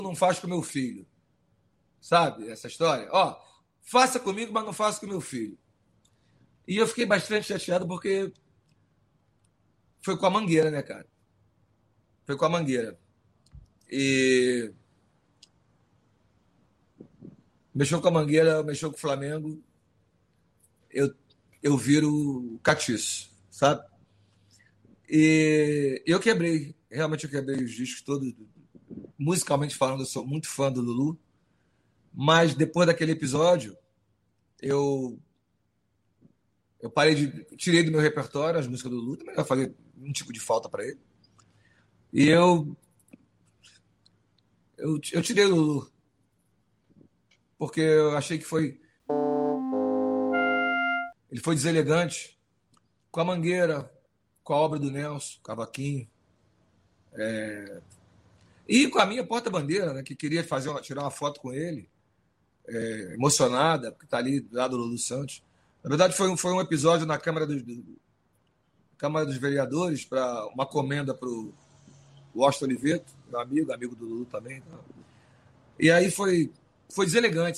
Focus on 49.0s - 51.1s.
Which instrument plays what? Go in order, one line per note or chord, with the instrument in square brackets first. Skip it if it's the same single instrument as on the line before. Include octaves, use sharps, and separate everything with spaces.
[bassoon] D3 [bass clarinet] C4
[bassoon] G#2
[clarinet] F5